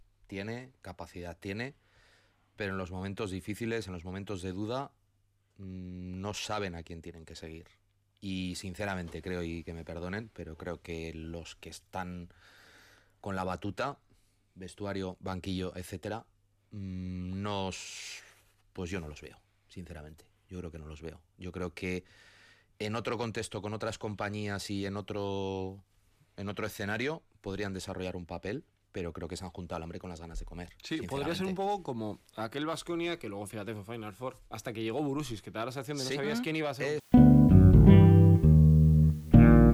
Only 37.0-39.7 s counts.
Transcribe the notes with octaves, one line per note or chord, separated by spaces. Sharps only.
D2 B3
G#1 F#2
A1 D2
G2 E3 G3
D#2
A#1 A#2 D#3